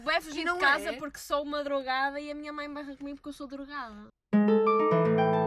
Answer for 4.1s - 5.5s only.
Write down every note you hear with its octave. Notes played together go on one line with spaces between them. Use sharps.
G#3
A4
D6
D#4
E3
A2
G5
A5